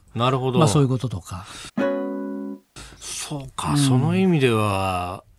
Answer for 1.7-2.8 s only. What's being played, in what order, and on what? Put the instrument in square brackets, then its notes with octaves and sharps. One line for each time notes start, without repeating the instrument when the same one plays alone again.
[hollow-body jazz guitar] G#3 B3 C#4 F#4 B4 C#5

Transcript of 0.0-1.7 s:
なるほど。まあそういうこととか。